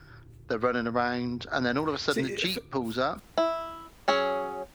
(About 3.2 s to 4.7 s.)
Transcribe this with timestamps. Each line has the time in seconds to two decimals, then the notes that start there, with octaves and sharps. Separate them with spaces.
3.38 E4
4.08 F#3 C#4 G#4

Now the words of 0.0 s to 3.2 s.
They're running around, and then all of a sudden See, the jeep for- pulls up.